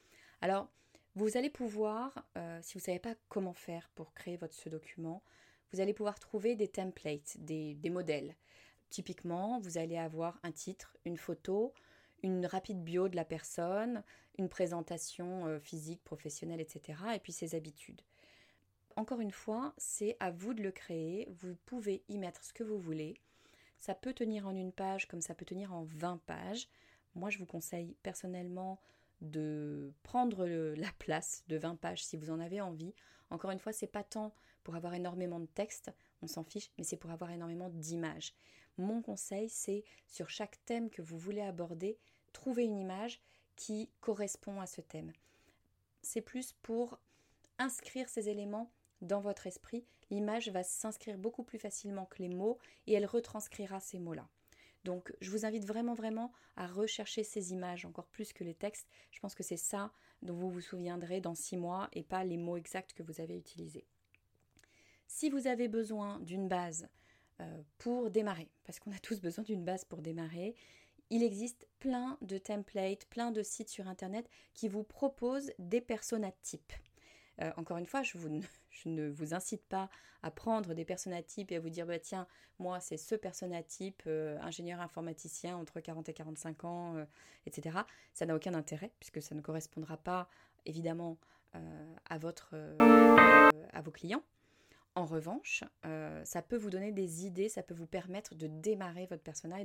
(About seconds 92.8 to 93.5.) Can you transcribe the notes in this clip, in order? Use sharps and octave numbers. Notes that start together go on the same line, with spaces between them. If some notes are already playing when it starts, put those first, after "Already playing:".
Already playing: A#3 D4 A4
D4 A4 C5 D#5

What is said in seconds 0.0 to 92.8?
Alors, vous allez pouvoir, euh, si vous ne savez pas comment faire pour créer votre ce document, vous allez pouvoir trouver des templates, des, modèles. Typiquement, vous allez avoir un titre, une photo, une rapide bio de la personne, une présentation euh, physique, professionnelle, etc. Et puis ses habitudes. Encore une fois, c'est à vous de le créer. Vous pouvez y mettre ce que vous voulez. Ça peut tenir en une page comme ça peut tenir en 20 pages. Moi, je vous conseille personnellement de prendre la place de 20 pages si vous en avez envie. Encore une fois, c'est pas tant pour avoir énormément de texte, on s'en fiche, mais c'est pour avoir énormément d'images. Mon conseil, c'est sur chaque thème que vous voulez aborder, trouver une image qui correspond à ce thème. C'est plus pour inscrire ces éléments dans votre esprit. L'image va s'inscrire beaucoup plus facilement que les mots et elle retranscrira ces mots-là. Donc je vous invite vraiment vraiment à rechercher ces images encore plus que les textes. Je pense que c'est ça dont vous vous souviendrez dans six mois et pas les mots exacts que vous avez utilisés. Si vous avez besoin d'une base euh, pour démarrer, parce qu'on a tous besoin d'une base pour démarrer, il existe plein de templates, plein de sites sur Internet qui vous proposent des personas types. Euh, encore une fois, je, ne vous incite pas à prendre des types et à vous dire bah, tiens, moi c'est ce type, euh, ingénieur informaticien entre 40 et 45 ans, euh, etc. Ça n'a aucun intérêt puisque ça ne correspondra pas évidemment à, votre,